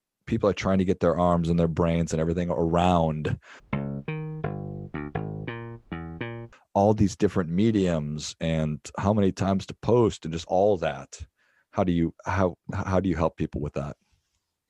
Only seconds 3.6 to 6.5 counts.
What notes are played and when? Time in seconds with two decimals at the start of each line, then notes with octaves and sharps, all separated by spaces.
3.72 C#2
4.08 D#3
4.43 G1
4.94 D2
5.15 G#1
5.47 A#2
5.92 E2
6.21 A#2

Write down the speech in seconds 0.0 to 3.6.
people are trying to get their arms and their brains and everything around